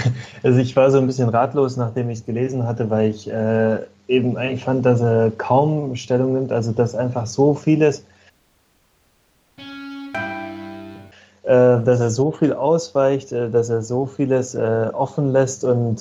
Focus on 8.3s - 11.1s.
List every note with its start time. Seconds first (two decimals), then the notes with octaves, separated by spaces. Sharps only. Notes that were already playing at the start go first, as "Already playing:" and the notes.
9.58 C#4
10.15 G2 E4 G5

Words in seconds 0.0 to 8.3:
also ich war so ein bisschen ratlos, nachdem ich es gelesen hatte, weil ich äh, eben eigentlich fand, dass er kaum Stellung nimmt, also dass einfach so vieles,